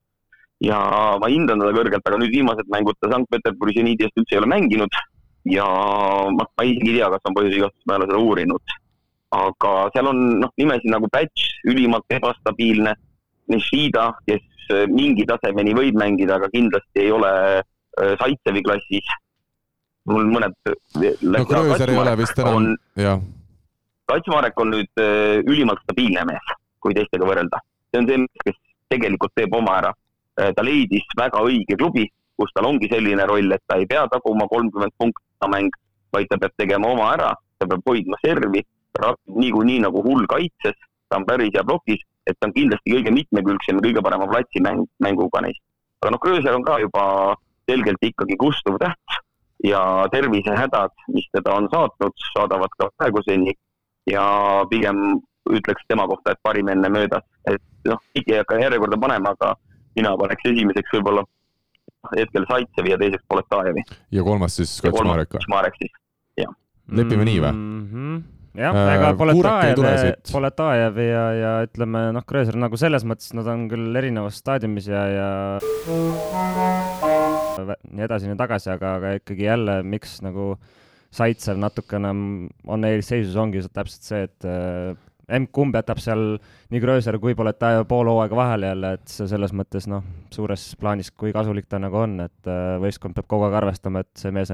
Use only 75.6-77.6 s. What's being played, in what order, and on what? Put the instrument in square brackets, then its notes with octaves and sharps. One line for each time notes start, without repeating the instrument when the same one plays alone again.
[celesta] A4
[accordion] E3
[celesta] D#5 G5 C6
[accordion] F#3
[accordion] F#3 [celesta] A4
[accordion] D#3 [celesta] D#5 G5 C6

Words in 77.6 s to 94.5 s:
nii edasi, nii tagasi, aga, aga ikkagi jälle, miks nagu Saitsev natukene on eelisseisus, ongi täpselt see, et M-kumb jätab seal nii Gröser kui Poletajev pool hooaega vahele jälle, et see selles mõttes noh, suures plaanis, kui kasulik ta nagu on, et äh, võistkond peab kogu aeg arvestama, et see mees